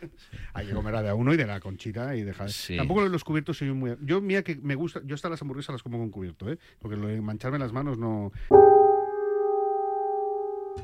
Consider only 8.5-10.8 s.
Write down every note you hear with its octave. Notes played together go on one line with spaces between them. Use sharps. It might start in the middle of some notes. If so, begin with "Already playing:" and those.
G4 G#4 G5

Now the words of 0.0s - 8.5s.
Hay que comerla de a uno y de la conchita y dejar. Sí. Tampoco lo de los cubiertos soy muy. Yo, mira que me gusta. Yo hasta las hamburguesas las como con cubierto, ¿eh? Porque lo de mancharme las manos no.